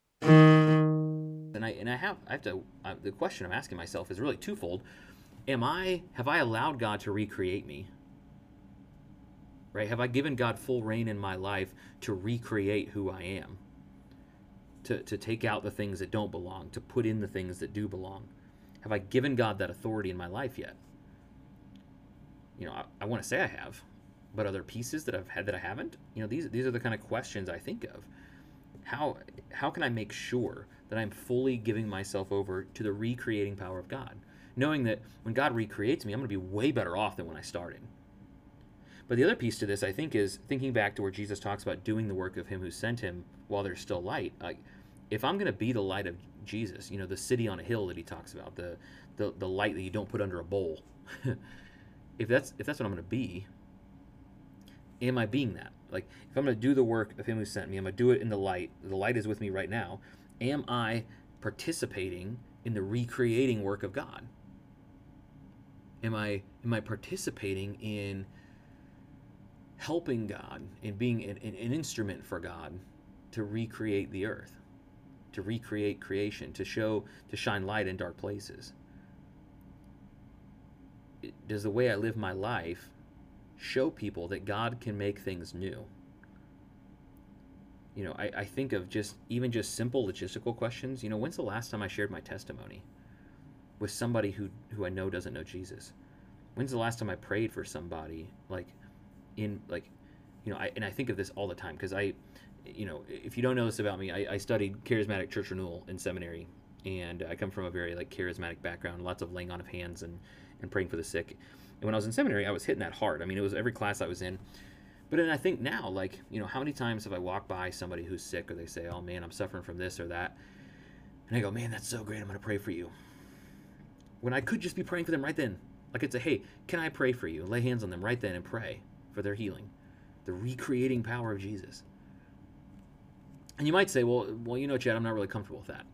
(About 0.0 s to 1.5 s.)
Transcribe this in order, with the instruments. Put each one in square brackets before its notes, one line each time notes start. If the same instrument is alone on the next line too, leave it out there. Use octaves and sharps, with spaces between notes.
[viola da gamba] D#3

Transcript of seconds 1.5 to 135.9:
And I and I have I have to the question I'm asking myself is really twofold. Am I have I allowed God to recreate me? Right? Have I given God full reign in my life to recreate who I am? to, to take out the things that don't belong, to put in the things that do belong? Have I given God that authority in my life yet? You know, I, I want to say I have, but are there pieces that I've had that I haven't? You know, these these are the kind of questions I think of. How how can I make sure that I'm fully giving myself over to the recreating power of God, knowing that when God recreates me, I'm going to be way better off than when I started. But the other piece to this, I think, is thinking back to where Jesus talks about doing the work of Him who sent Him while there's still light. Like, if I'm going to be the light of Jesus, you know, the city on a hill that He talks about, the the, the light that you don't put under a bowl. if that's if that's what I'm going to be, am I being that? Like, if I'm going to do the work of Him who sent me, I'm going to do it in the light. The light is with me right now. Am I participating in the recreating work of God? Am I am I participating in helping God and being an, an, instrument for God to recreate the earth, to recreate creation, to show, to shine light in dark places? Does the way I live my life show people that God can make things new? You know, I, I think of just even just simple logistical questions. You know, when's the last time I shared my testimony with somebody who, who I know doesn't know Jesus? When's the last time I prayed for somebody like in like you know I, and i think of this all the time because i you know if you don't know this about me I, I, studied charismatic church renewal in seminary and i come from a very like charismatic background lots of laying on of hands and and praying for the sick when i was in seminary i was hitting that hard i mean it was every class i was in but then i think now like you know how many times have i walked by somebody who's sick or they say oh man i'm suffering from this or that and i go man that's so great i'm going to pray for you when i could just be praying for them right then like i'd say hey can i pray for you lay hands on them right then and pray for their healing, the recreating power of Jesus. And you might say, well, well, you know, Chad, I'm not really comfortable with that.